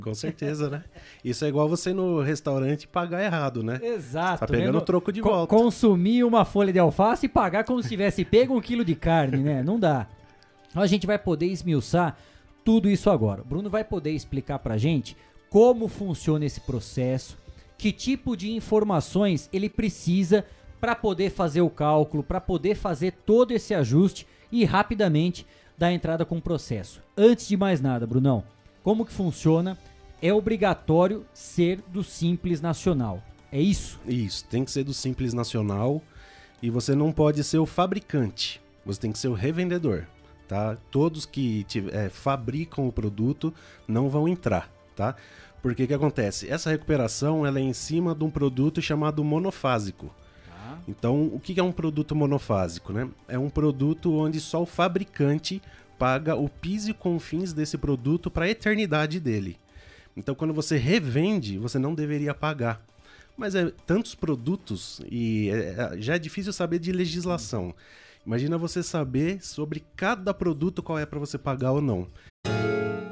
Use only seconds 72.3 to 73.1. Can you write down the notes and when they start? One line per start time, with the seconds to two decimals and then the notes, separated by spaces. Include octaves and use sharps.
72.45 F#2 A2 A3 G#4 F5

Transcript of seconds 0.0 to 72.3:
Com certeza, né? Isso é igual você no restaurante pagar errado, né? Exato. Tá pegando né? o troco de Co- volta. Consumir uma folha de alface e pagar como se tivesse pego um quilo de carne, né? Não dá. Então a gente vai poder esmiuçar tudo isso agora. O Bruno vai poder explicar pra gente como funciona esse processo, que tipo de informações ele precisa para poder fazer o cálculo, para poder fazer todo esse ajuste e rapidamente dar entrada com o processo. Antes de mais nada, Brunão, como que funciona? É obrigatório ser do Simples Nacional. É isso? Isso, tem que ser do Simples Nacional e você não pode ser o fabricante, você tem que ser o revendedor, tá? Todos que é, fabricam o produto não vão entrar, tá? Porque que acontece? Essa recuperação ela é em cima de um produto chamado monofásico. Então, o que é um produto monofásico? Né? É um produto onde só o fabricante paga o PIS e confins desse produto para a eternidade dele. Então, quando você revende, você não deveria pagar. Mas é tantos produtos e é, já é difícil saber de legislação. Imagina você saber sobre cada produto qual é para você pagar ou não.